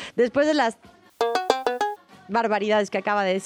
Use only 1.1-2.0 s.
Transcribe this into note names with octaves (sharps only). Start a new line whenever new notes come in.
A#3
F#4
C4
B3
G#4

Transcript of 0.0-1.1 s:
Después de las